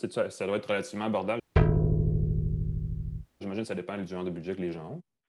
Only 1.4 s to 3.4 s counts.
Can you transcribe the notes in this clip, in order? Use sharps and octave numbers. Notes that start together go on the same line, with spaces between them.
D#1 G#1